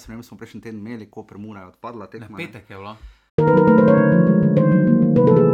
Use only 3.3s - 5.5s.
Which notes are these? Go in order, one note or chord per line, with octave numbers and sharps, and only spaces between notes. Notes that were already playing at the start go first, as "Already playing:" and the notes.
D#3 A#4
B4
F#3 A#4
A3 B4
C5
D#3 C#5
D3
F3
G#3
D3
D#3 C5
F#3
A#3
D#3
C3 B4
E3 A4
G#4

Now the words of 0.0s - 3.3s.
sprememb smo prejšnji teden imeli, ko premura je odpadla tekma. ne? petek je bilo.